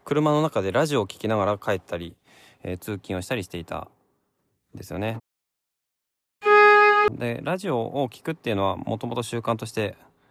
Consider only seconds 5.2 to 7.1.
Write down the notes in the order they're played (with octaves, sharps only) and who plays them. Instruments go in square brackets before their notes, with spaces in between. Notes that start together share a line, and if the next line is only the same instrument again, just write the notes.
[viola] G#4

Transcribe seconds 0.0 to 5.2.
車の中でラジオを聞きながら帰ったり、えー通勤をしたりしていたんですよね。